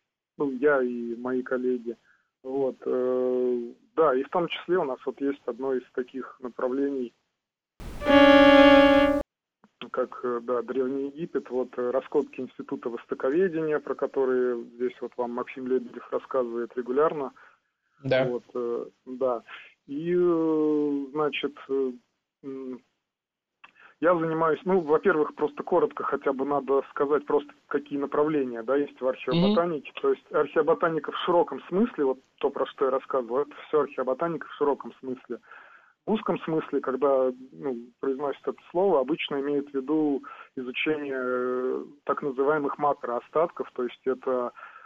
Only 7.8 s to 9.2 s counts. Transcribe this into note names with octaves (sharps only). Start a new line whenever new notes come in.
C#4 D4